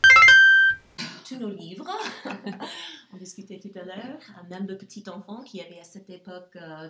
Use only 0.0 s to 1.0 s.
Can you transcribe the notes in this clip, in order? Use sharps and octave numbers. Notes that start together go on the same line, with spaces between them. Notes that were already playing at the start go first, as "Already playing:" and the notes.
G6
C7
E6
C7
G6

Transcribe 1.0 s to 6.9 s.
tous nos livres. on discutait tout à l'heure, même le petit enfant qui avait à cette époque euh,